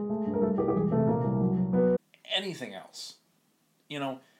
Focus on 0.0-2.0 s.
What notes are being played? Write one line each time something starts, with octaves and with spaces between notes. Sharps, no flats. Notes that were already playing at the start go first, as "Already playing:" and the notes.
Already playing: G#3
A3
G2
A#4
G3 A3 A4
C2 G4
G4
E1 G#4
C3 A3 A4
A#2 A#3 A#4
C2
F#3
F#3
F#3 B3 B4